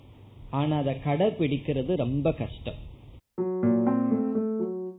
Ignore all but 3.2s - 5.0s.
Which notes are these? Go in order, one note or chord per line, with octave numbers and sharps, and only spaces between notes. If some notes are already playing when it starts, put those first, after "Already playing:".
F#3
A#2
C4
A3
A3
F#3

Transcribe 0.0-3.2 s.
ஆனா அதை கடைபிடிக்கிறது ரொம்ப கஷ்டம்.